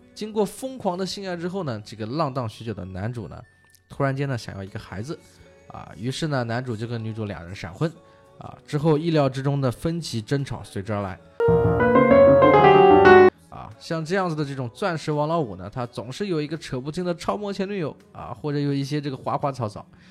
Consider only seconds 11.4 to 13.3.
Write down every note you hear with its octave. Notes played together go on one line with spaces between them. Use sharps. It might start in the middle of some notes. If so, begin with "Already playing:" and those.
Already playing: A#4
A#1
A#1
A#3 B4
C#3 C5
F#2 C#5
C#3
D3 C5
F#3 G#4
G4
F#3
G2
G#3 F#4